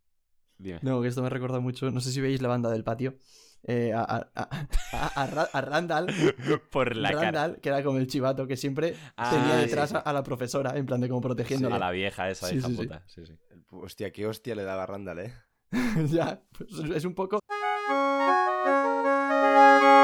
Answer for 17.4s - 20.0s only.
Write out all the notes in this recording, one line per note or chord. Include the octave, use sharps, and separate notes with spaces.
G#4 G#5
F#5
G#5
C#4 C#6
A#5
F#4 G#5
D#5
C#4 C#5
A#4
C#4 C#5
D#5
G#4
G#5
C#4 C#6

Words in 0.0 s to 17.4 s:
dime. no, que esto me recuerda mucho. No sé si veis la banda del patio. Eh, a, a- a- a- a Ra- a Randall, Por la cara. Randall, que era como el chivato que siempre Ah, tenía detrás sí. a, a la profesora, en plan de como protegiéndola. A la vieja esa, Sí, hija puta. Sí, sí. Hostia, qué hostia le daba Randall, ¿eh? ya, pues es un poco.